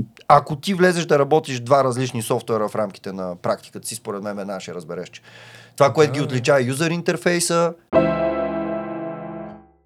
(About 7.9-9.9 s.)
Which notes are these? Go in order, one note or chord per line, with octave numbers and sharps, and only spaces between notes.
C#2 E3 C5 E5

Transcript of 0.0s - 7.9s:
ако ти влезеш да работиш два различни софтуера в рамките на практиката си, според мен една ще разбереш, че това, което ги отличава юзер интерфейса,